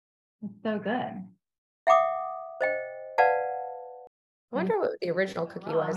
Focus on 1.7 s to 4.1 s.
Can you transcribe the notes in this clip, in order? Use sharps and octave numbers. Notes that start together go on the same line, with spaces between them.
E5 F#5 G5 D6 D#6
C5 D#5 G5
B4 D5 F5 F#5 A5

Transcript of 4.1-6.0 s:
wonder what the original cookie was.